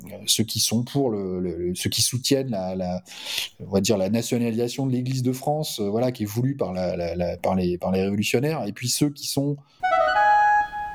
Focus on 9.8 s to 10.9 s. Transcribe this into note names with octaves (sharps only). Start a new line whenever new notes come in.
F#5
E5
D#5
F#6
G#5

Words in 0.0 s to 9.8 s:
ceux qui sont pour le, ceux qui soutiennent la, on va dire la nationalisation de l'Église de France, euh, voilà qui est voulue par la, par les par les révolutionnaires, et puis ceux qui sont